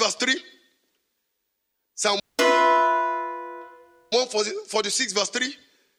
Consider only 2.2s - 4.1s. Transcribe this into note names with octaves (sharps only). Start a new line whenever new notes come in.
F4 B4 E5